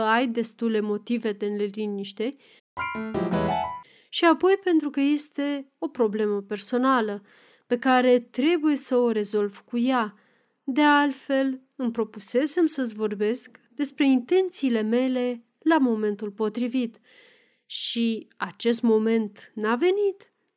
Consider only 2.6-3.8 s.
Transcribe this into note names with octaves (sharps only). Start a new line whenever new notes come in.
B5 C6 F6 C7 D7
A3
F3 F#3 G#3 E4 G4
E2 G3 G#3 E4 B4 C#5
E5 F#5 G#5 A5
B5